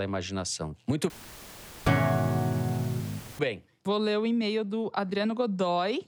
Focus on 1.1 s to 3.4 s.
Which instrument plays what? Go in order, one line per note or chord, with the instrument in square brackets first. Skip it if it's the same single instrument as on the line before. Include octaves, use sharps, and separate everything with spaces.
[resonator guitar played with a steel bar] E2 F#3 C#4 [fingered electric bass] G#2 D#3 B3 [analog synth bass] B2